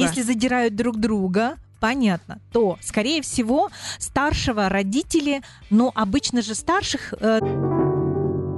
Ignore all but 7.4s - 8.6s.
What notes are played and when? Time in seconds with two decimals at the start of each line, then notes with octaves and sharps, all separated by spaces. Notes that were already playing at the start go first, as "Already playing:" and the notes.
Already playing: F#1 G4
7.55 F#1
7.63 F#4
7.71 E4
7.79 D3 F#4
7.93 E4
8.01 F#1
8.14 G4
8.24 F#1 F#4